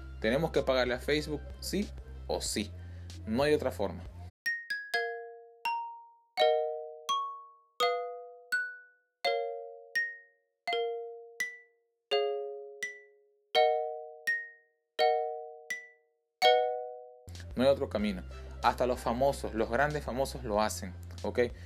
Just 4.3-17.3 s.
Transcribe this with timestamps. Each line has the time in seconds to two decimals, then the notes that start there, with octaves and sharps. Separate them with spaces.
4.46 A#6
4.70 G#6
4.94 A#4 F5 G#6
5.65 A#5
6.37 A#4 D#5 F#5
7.09 C#6
7.80 B4 F5 D#6
8.52 F#6
9.25 A#4 C#5 F5
9.95 A#6
10.67 F5
10.73 A#4
11.40 B6
12.11 G#4 C#5 F5
12.83 B6
13.55 A#4 D#5 F#5
14.27 A#6
14.99 A#4 D#5 F#5
15.70 B6
16.42 B4 D#5 F#5 C#7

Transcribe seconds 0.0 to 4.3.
Tenemos que pagarle a Facebook, sí o sí. No hay otra forma,